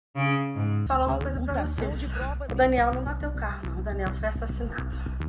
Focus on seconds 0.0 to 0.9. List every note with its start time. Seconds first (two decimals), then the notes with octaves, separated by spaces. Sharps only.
0.16 C#3
0.56 G#2